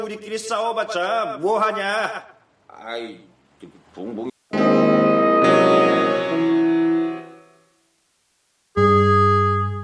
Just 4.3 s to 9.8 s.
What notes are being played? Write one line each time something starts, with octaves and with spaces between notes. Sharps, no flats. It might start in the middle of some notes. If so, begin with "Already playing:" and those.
A#1 D#2 G#3 C4 E4 D#5
C#2 C3 F#3 C#4 C#5
E3
G2 G#4